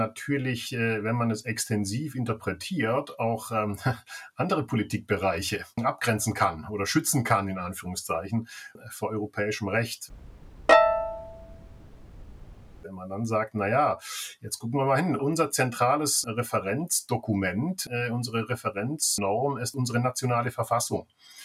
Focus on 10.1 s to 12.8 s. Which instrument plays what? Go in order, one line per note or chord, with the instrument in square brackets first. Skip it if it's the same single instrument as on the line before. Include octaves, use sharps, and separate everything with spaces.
[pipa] D#5 E5 A5